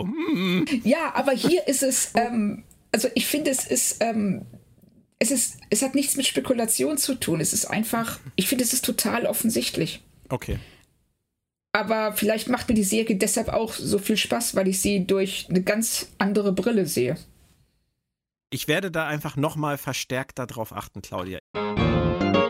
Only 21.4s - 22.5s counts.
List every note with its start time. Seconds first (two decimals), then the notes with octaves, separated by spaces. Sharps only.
21.55 G#2 G#3
21.77 A1 D#2 A#2 F3 C#5 G5
21.93 F2
22.21 G2 F5
22.34 A#3 G#4 A#4 C#5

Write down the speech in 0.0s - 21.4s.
Hm, Ja, aber hier ist es, ähm, also ich finde, es ist, ähm, es ist, es hat nichts mit Spekulation zu tun. Es ist einfach, ich finde, es ist total offensichtlich. Okay. Aber vielleicht macht mir die Serie deshalb auch so viel Spaß, weil ich sie durch eine ganz andere Brille sehe. Ich werde da einfach nochmal verstärkt darauf achten, Claudia.